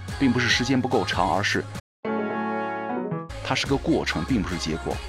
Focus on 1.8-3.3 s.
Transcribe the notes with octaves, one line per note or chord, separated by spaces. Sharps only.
A2 F#3 A3 C#4
G#3
A3
B3
F#3
G#3
E3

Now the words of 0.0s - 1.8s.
并不是时间不够长，而是